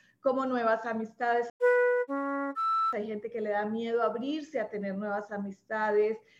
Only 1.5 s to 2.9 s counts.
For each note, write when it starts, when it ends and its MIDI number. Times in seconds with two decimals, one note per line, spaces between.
1.61 2.02 71
2.08 2.50 61
2.55 2.89 88